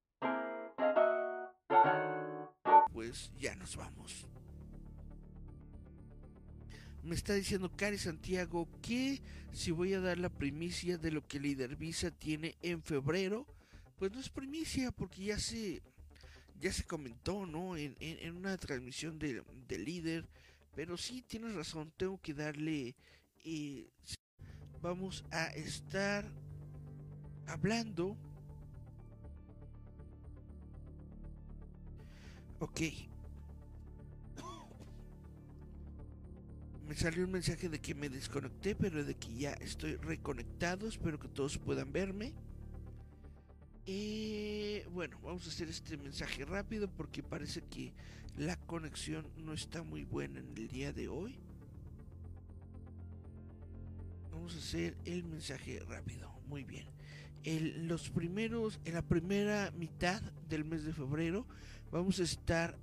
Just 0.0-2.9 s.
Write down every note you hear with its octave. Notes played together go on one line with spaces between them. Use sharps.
A#3 C4 E4 G#4 A#4
C4 G#4 D5 D#5 F5
A#3 F#4 D#5 E5 F#5
F4 A4 A#4 C#5 D5 F#5
D3 D#3 F#4 C#5 F#5
G#3 D4 F#4 A4 A#4 D5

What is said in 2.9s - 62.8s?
pues ya nos vamos. Me está diciendo Cari Santiago que si voy a dar la primicia de lo que Líder Visa tiene en febrero, pues no es primicia porque ya se ya se comentó, ¿no? En, una transmisión de, de líder pero sí, tienes razón, tengo que darle... Eh, vamos a estar hablando... Ok. Me salió un mensaje de que me desconecté, pero de que ya estoy reconectado. Espero que todos puedan verme. Eh, bueno, vamos a hacer este mensaje rápido porque parece que la conexión no está muy buena en el día de hoy. Vamos a hacer el mensaje rápido. Muy bien. En los primeros, en la primera mitad del mes de febrero, vamos a estar